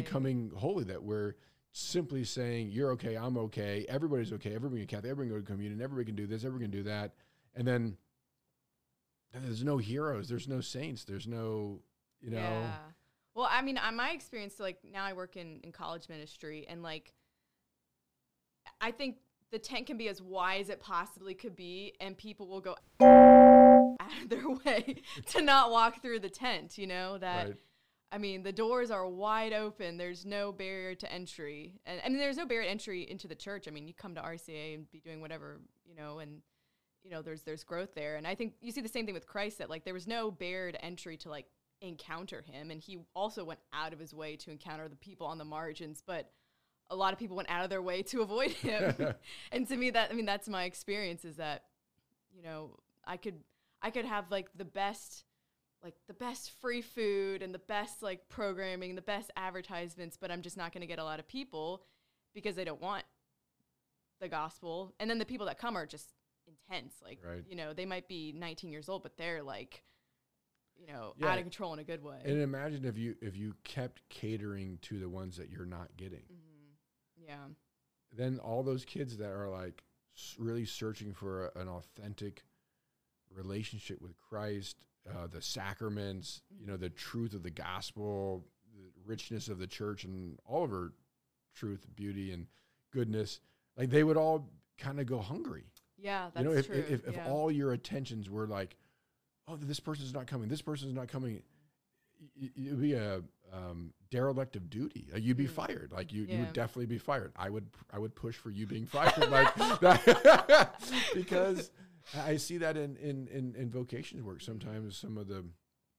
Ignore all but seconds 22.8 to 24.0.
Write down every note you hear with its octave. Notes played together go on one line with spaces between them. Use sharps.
B3 C5 D5 G5